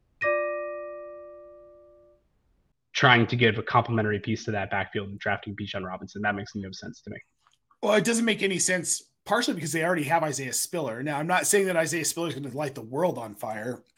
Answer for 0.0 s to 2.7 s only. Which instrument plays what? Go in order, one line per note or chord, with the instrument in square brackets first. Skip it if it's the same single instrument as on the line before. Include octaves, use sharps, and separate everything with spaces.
[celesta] F4 D5 D6 A#6 D#7